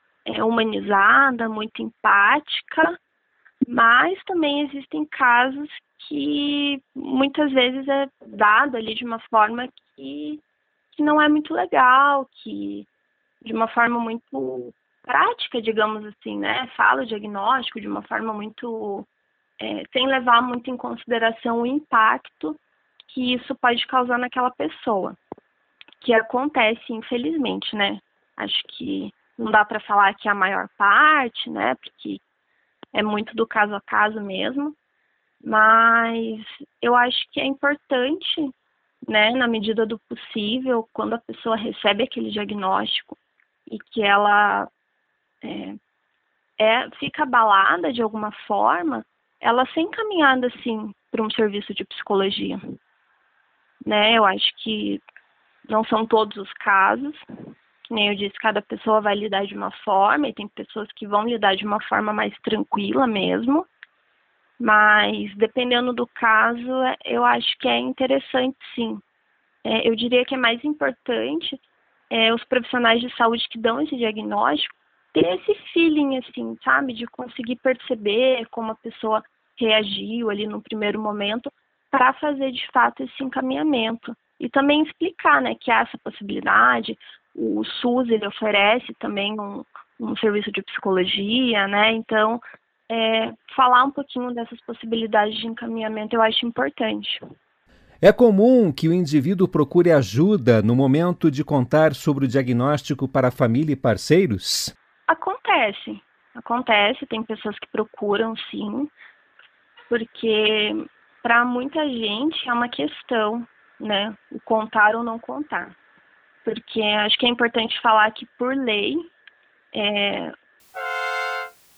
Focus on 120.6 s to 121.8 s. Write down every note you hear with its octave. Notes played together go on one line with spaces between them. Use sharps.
A4 C5 F5 F#5